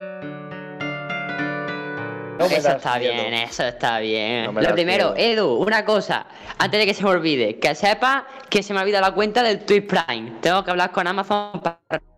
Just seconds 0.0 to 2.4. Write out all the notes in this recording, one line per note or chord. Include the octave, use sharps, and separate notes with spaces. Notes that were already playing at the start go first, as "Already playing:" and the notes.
Already playing: F#3 D5
D3
F#3
D3 F5
F#3 F5
B4
D3 D5
F#3 B4
A#2